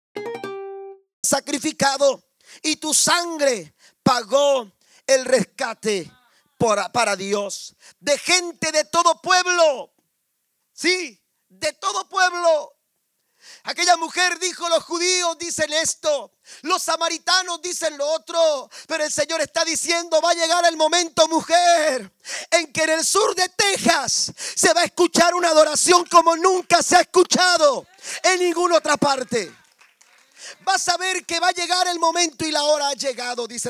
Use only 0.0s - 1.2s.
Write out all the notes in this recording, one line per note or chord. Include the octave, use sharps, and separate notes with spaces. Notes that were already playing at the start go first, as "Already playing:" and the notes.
G#4
A#4
G5
G4